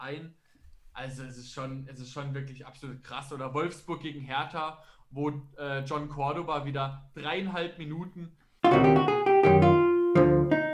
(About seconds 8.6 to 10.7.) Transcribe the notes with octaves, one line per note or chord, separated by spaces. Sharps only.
F4
C#2 C3 D#3 F#4
G4
F#4
G#4
G4
F#2 D#3 G4
F4
D2 D3 F3
D#4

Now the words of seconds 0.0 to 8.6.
ein. Also es ist schon, es ist schon wirklich absolut krass. Oder Wolfsburg gegen Hertha, wo äh, John Cordoba wieder dreieinhalb Minuten